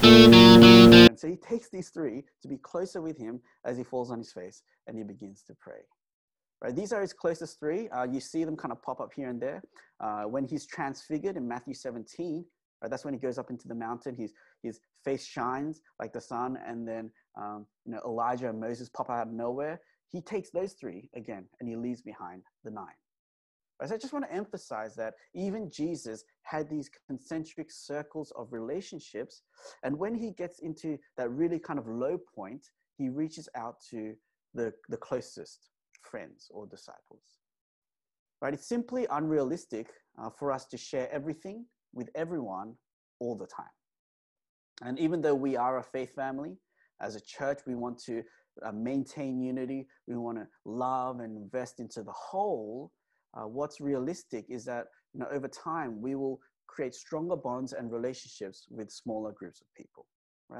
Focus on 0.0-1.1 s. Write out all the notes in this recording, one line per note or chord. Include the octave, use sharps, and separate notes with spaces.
A#2 A3
F#3
F#3
F3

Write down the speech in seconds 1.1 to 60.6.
And so he takes these three to be closer with him as he falls on his face and he begins to pray. Right? These are his closest three. Uh, you see them kind of pop up here and there. Uh, when he's transfigured in Matthew 17, right, that's when he goes up into the mountain. His, his face shines like the sun, and then um, you know, Elijah and Moses pop out of nowhere. He takes those three again and he leaves behind the nine. Right? So I just want to emphasize that even Jesus had these concentric circles of relationships. And when he gets into that really kind of low point, he reaches out to the, the closest friends or disciples. Right? It's simply unrealistic uh, for us to share everything with everyone all the time. And even though we are a faith family, as a church, we want to uh, maintain unity, we want to love and invest into the whole. Uh, what's realistic is that you know, over time, we will create stronger bonds and relationships with smaller groups of people. Right?